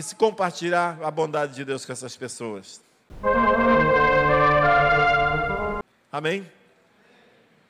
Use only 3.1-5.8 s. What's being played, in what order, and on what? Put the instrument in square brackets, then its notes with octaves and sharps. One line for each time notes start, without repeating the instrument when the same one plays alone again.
[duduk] G#3 [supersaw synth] C5
[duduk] A#3
G#3
[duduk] A#3 [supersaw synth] C5
[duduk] D#3
[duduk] D3 [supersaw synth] C5
[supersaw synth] D5
[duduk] D3 [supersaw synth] F5
[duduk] D3
D#3
D3
D3
D#3
G3
G#3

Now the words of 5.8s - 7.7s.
Amém?